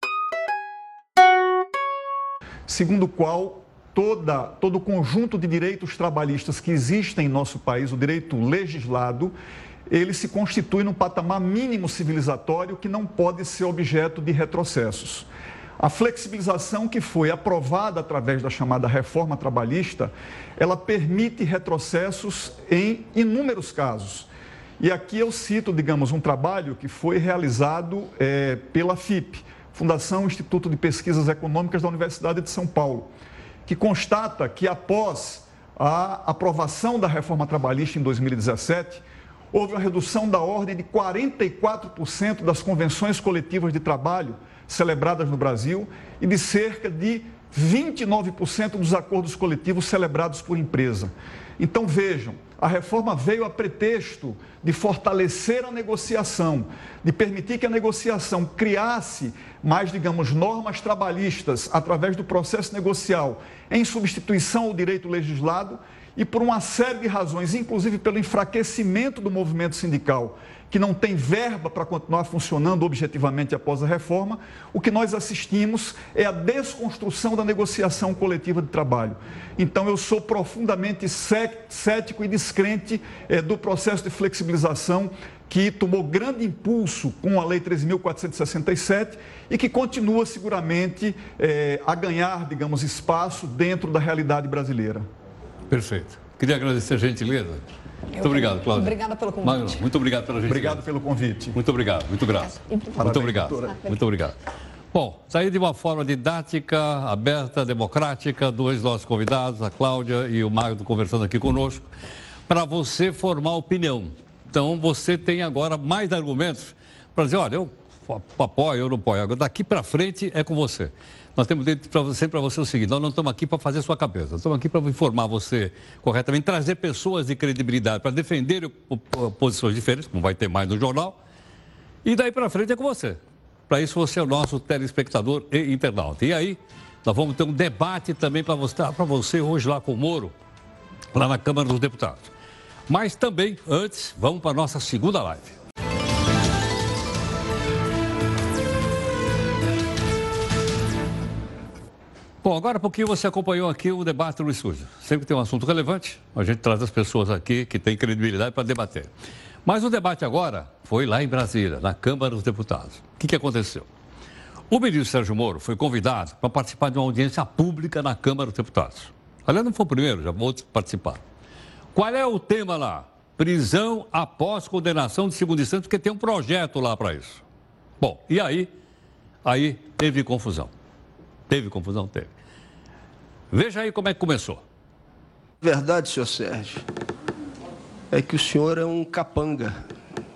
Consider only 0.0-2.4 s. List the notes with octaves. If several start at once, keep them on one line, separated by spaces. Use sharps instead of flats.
D#6
E5
G#5
F#4
C#5